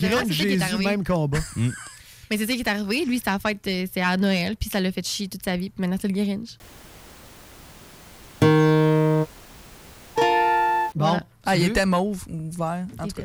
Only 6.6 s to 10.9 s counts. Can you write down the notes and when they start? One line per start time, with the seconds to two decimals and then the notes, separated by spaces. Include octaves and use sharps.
8.42 D#3
10.17 F4 A#4 A5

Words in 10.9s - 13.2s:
Bon. Voilà. Ah, il était mauve ou vert, en tout cas.